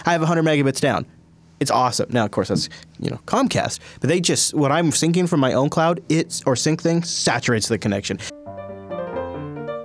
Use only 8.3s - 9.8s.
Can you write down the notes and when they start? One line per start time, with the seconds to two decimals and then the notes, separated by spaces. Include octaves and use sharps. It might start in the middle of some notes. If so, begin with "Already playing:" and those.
Already playing: D4
8.46 G2
8.57 D5
8.69 G3
8.90 F3 D5
8.98 C5
9.07 A#4
9.13 F2 C5
9.34 D3
9.56 A#3 A#4
9.68 D5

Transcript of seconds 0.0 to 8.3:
I have 100 megabits down. It's awesome. Now, of course, that's you know Comcast, but they just when I'm syncing from my ownCloud, it's or Syncthing saturates the connection.